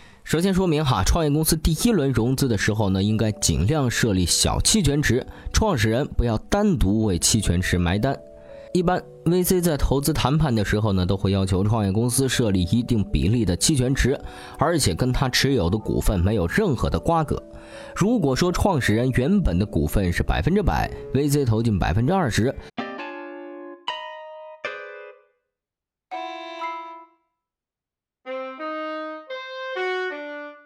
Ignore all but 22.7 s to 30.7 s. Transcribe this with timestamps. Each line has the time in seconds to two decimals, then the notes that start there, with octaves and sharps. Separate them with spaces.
22.78 A#3 C4 G4 D5 D#5
22.98 D4 F4 C#5 G#5 A5
23.88 D#5 A#5 B5
24.65 G#4 B4 C5 D5
26.11 E4 F4 F#5
26.59 B5 E6 C7
28.26 C4
28.59 D#4
29.28 C5
29.76 F#4
30.11 D4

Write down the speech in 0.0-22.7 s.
首先说明哈，创业公司第一轮融资的时候呢，应该尽量设立小期权池，创始人不要单独为期权池埋单。一般 VC 在投资谈判的时候呢，都会要求创业公司设立一定比例的期权池，而且跟他持有的股份没有任何的瓜葛。如果说创始人原本的股份是百分之百，VC 投进百分之二十